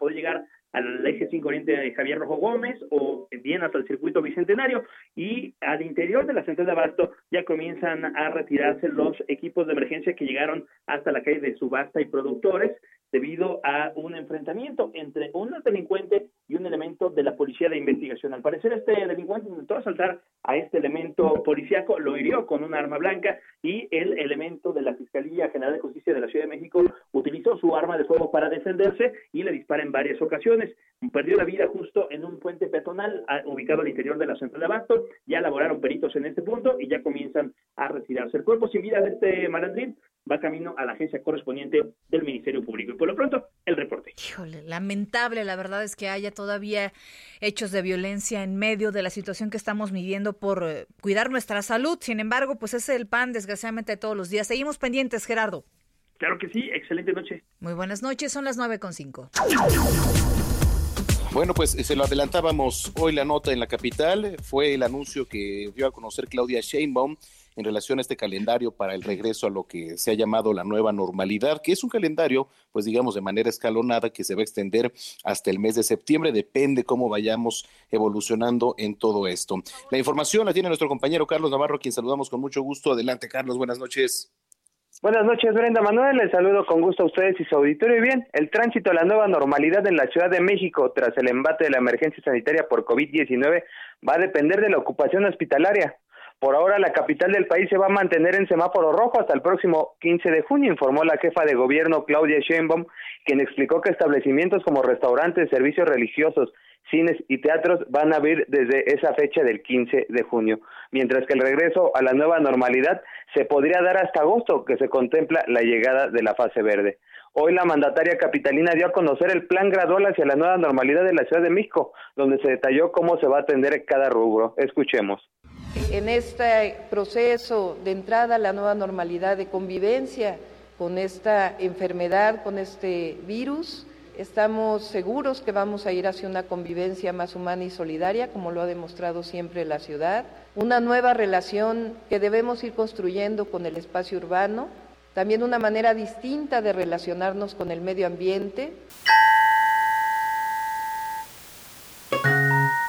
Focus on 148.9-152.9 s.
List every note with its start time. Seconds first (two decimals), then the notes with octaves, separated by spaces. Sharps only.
149.06 A5 G6 G#6 A#6 B6 F#7
152.12 C#5
152.24 C#3 F#5 F#6 A#6
152.51 A#5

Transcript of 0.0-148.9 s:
poder llegar al eje 5 Oriente de Javier Rojo Gómez o bien hasta el circuito bicentenario y al interior de la central de Abasto ya comienzan a retirarse los equipos de emergencia que llegaron hasta la calle de Subasta y Productores debido a un enfrentamiento entre un delincuente y un elemento de la policía de investigación. Al parecer este delincuente intentó asaltar a este elemento policíaco, lo hirió con un arma blanca y el elemento de la Fiscalía General de Justicia de la Ciudad de México utilizó su arma de fuego para defenderse y le dispara en varias ocasiones. Perdió la vida justo en un puente peatonal ah, ubicado al interior de la central de Abasto. Ya elaboraron peritos en este punto y ya comienzan a retirarse. El cuerpo sin vida de este malandrín va camino a la agencia correspondiente del Ministerio Público. Por lo pronto, el reporte. Híjole, lamentable, la verdad es que haya todavía hechos de violencia en medio de la situación que estamos midiendo por eh, cuidar nuestra salud. Sin embargo, pues es el pan, desgraciadamente, de todos los días. Seguimos pendientes, Gerardo. Claro que sí, excelente noche. Muy buenas noches, son las nueve con cinco. Bueno, pues se lo adelantábamos hoy la nota en la capital, fue el anuncio que dio a conocer Claudia Sheinbaum en relación a este calendario para el regreso a lo que se ha llamado la nueva normalidad, que es un calendario, pues digamos, de manera escalonada que se va a extender hasta el mes de septiembre, depende cómo vayamos evolucionando en todo esto. La información la tiene nuestro compañero Carlos Navarro, quien saludamos con mucho gusto. Adelante, Carlos, buenas noches. Buenas noches, Brenda Manuel. Les saludo con gusto a ustedes y su auditorio. Y bien, el tránsito a la nueva normalidad en la Ciudad de México tras el embate de la emergencia sanitaria por COVID-19 va a depender de la ocupación hospitalaria. Por ahora, la capital del país se va a mantener en semáforo rojo hasta el próximo 15 de junio, informó la jefa de gobierno Claudia Sheinbaum, quien explicó que establecimientos como restaurantes, servicios religiosos, cines y teatros van a abrir desde esa fecha del 15 de junio, mientras que el regreso a la nueva normalidad se podría dar hasta agosto, que se contempla la llegada de la fase verde. Hoy la mandataria capitalina dio a conocer el plan gradual hacia la nueva normalidad de la Ciudad de México, donde se detalló cómo se va a atender cada rubro. Escuchemos. En este proceso de entrada a la nueva normalidad de convivencia con esta enfermedad, con este virus, estamos seguros que vamos a ir hacia una convivencia más humana y solidaria, como lo ha demostrado siempre la ciudad, una nueva relación que debemos ir construyendo con el espacio urbano, también una manera distinta de relacionarnos con el medio ambiente,